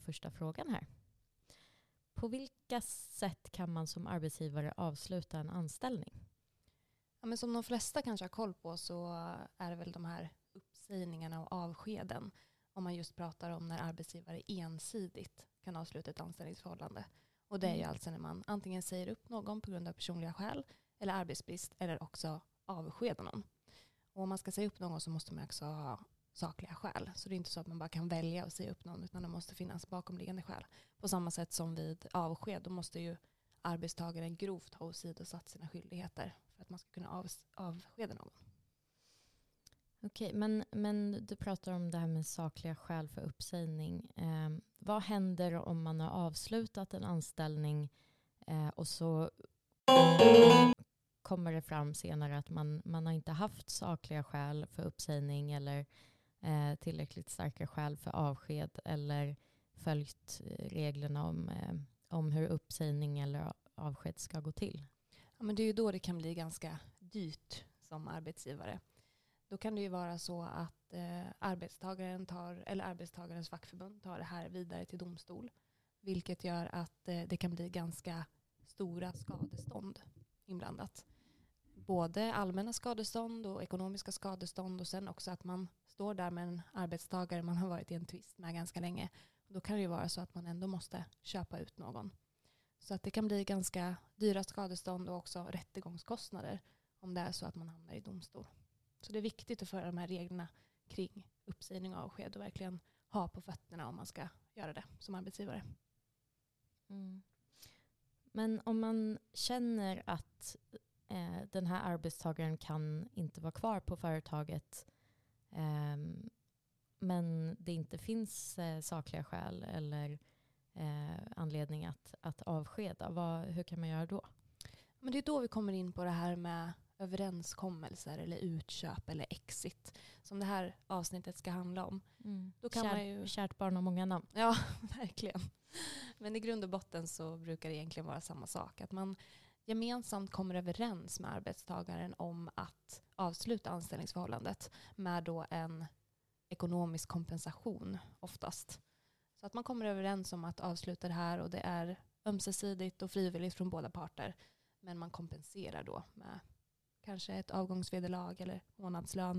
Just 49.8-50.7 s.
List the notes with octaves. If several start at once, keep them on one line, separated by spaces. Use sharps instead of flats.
C4
E3
A2 A#3
A#3
E3
B3